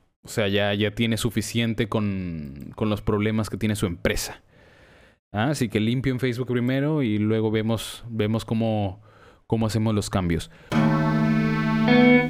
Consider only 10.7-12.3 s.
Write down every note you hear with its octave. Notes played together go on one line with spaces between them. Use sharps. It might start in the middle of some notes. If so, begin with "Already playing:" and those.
D#2 A3
B3